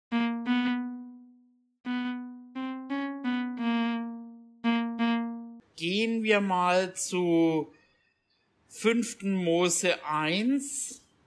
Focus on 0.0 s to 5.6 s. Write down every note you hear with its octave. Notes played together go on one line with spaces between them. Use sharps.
A#3
B3
B3
C4
C#4
B3
A#3
A#3
A#3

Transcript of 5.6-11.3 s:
gehen wir mal zu 5. Mose 1,